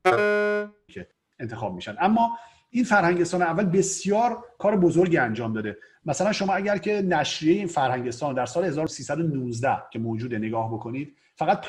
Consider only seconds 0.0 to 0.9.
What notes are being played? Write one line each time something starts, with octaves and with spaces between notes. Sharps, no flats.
F#3
A#2
G#3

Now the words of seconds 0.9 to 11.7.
که انتخاب میشن. اما این فرهنگستان اول بسیار کار بزرگی انجام داده. مثلا شما اگر که نشریه این فرهنگستان در سال 1319 که موجود نگاه بکنید فقط